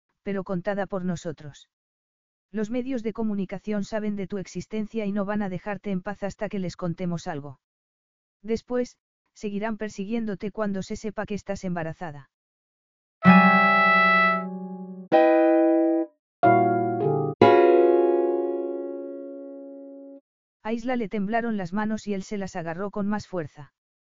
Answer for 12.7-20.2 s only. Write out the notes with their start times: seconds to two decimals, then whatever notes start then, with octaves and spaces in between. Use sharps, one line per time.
13.25 F#3 G3 E5 G#5
15.12 E4 B4 D#5 G5
16.43 A#2 G3 E4 F#4 C#5 F5
17.00 D3 G4 G#4
17.41 C#4 F4 F#4 G#4 B4